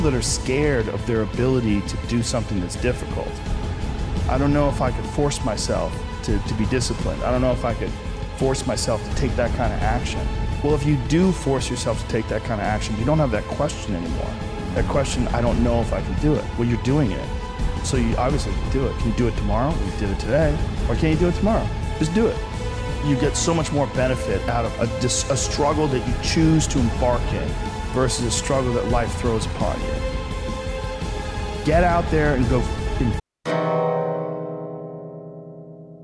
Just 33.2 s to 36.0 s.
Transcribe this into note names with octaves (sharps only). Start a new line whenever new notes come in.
E2 C3 D#3 F#3